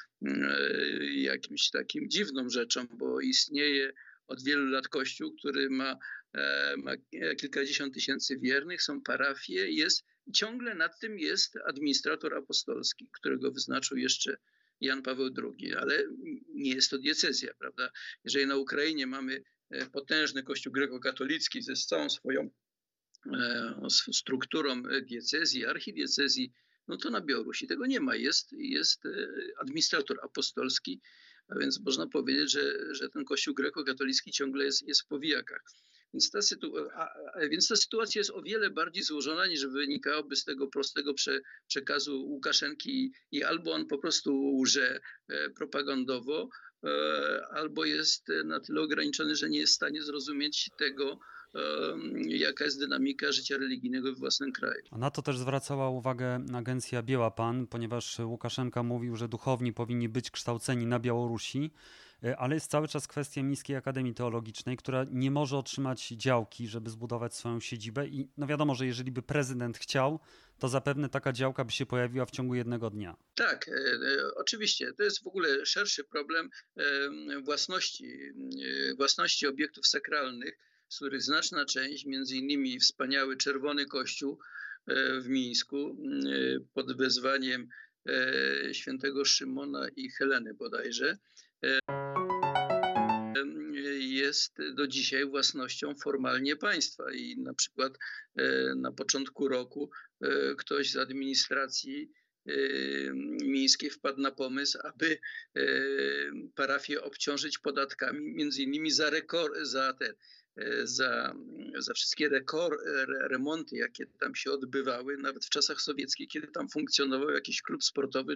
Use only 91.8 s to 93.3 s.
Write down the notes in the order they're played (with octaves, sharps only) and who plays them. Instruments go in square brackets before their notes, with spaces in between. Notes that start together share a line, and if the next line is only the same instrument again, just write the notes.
[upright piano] C#3
F#3 C#6
B5
C#3 A5
F#5
F#3 E5
F#5
A2 G#5
A5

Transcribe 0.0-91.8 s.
e, jakimś takim dziwną rzeczą, bo istnieje od wielu lat kościół, który ma, ma kilkadziesiąt tysięcy wiernych, są parafie, jest ciągle nad tym jest administrator apostolski, którego wyznaczył jeszcze Jan Paweł II, ale nie jest to diecezja, prawda? Jeżeli na Ukrainie mamy e, potężny kościół grekokatolicki ze całą swoją e, strukturą diecezji, archidiecezji, no to na Białorusi tego nie ma. Jest, jest administrator apostolski, a więc można powiedzieć, że, że ten kościół grekokatolicki ciągle jest, jest w powijakach. Więc ta, a, a, więc ta sytuacja jest o wiele bardziej złożona niż wynikałoby z tego prostego prze- przekazu Łukaszenki i albo on po prostu łże e, propagandowo, e, albo jest na tyle ograniczony, że nie jest w stanie zrozumieć tego, jaka jest dynamika życia religijnego w własnym kraju. A na to też zwracała uwagę agencja Biała Pan, ponieważ Łukaszenka mówił, że duchowni powinni być kształceni na Białorusi, e, ale jest cały czas kwestia Miejskiej Akademii Teologicznej, która nie może otrzymać działki, żeby zbudować swoją siedzibę i no wiadomo, że jeżeli by prezydent chciał, to zapewne taka działka by się pojawiła w ciągu jednego dnia. Tak, e, e, oczywiście. To jest w ogóle szerszy problem własności, własności obiektów sakralnych z których znaczna część, między innymi wspaniały Czerwony Kościół e, w Mińsku e, pod wezwaniem e, świętego Szymona i Heleny bodajże,